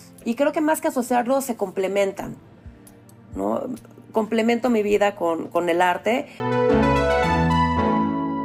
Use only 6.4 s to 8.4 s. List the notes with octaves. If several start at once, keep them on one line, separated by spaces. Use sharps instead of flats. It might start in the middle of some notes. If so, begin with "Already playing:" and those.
Already playing: B2 B3 A4 B4
B4
C#2 C#3 A3 C#4 A4
B4
E5
F#5
E2 E3 B3 A5
B5
F#2 E3 A3 C#4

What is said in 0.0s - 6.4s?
Y creo que más que asociarlo se complementan. ¿No? Complemento mi vida con, el arte.